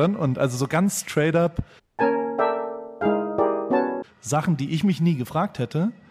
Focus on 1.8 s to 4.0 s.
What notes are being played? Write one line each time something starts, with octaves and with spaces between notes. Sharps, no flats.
A#3 C#4 A#4 G#5 A5
A4 A#4 D5 E5 G5
G#3 D#4 E4 G#4 F5
E4 G4 G#4 A#4 D5
B3 C#4 F#4 B4 C#5 A5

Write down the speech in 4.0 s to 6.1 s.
Sachen, die ich mich nie gefragt hätte,